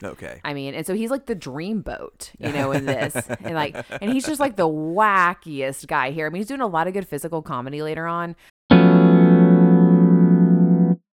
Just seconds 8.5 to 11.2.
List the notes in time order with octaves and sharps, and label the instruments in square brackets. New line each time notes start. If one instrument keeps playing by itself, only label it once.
[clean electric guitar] F3 F#3 A3 B3 C#4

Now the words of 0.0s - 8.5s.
Okay. I mean, and so he's like the dreamboat, you know, in this, and like, and he's just like the wackiest guy here. I mean, he's doing a lot of good physical comedy later on.